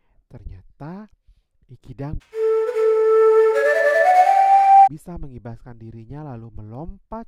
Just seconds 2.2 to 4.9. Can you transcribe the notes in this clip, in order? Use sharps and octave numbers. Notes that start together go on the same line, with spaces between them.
A4
B4
A4
C#5
D5
E5
D5
E5
F#5
F#5
G5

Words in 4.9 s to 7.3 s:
bisa mengibaskan dirinya lalu melompat